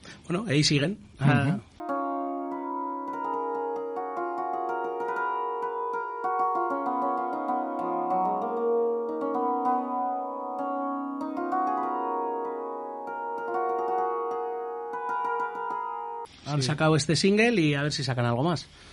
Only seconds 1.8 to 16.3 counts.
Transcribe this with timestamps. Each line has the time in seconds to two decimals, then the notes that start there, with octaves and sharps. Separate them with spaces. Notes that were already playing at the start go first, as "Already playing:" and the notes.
Already playing: D#4 F4
1.89 C#4
2.51 B4
3.07 B4
3.13 A#4
3.24 G#4
3.33 A#4
3.55 G#4
3.76 G#4
3.96 F#4
4.17 F4
4.38 F#4
4.53 G#4
4.69 A#4
4.84 A#4
5.00 A#4
5.08 B4
5.16 A#4
5.62 B4
5.93 A#4
6.24 F#4
6.39 F#4
6.55 F4
6.70 C#4
6.86 B3
7.02 C#4
7.17 F4
7.33 D#4
7.48 B3
7.79 F3
8.10 F#3
8.25 G#3
8.42 A#3
8.57 A#3
9.09 D#4
9.21 C#4
9.34 B3
9.65 B3
10.59 C#4
11.21 D#4
11.37 F4
11.52 F#4
11.67 G#4
11.77 B4
11.83 A#4
12.45 B4
13.07 A#4
13.38 A#4
13.48 F4
13.54 F#4
13.69 A#4
13.78 G#4
13.88 F#4
13.98 G#4
14.31 G#4
14.93 B4
15.09 A#4
15.25 A#4
15.40 B4
15.55 A#4
15.70 G#4